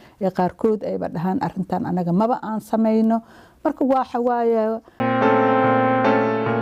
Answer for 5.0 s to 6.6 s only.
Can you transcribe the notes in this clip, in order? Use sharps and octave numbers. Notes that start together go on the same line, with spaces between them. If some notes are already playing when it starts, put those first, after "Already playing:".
Already playing: A#2 C4
A3 C#4 A4
A#2
A3 C#4 A4
A#2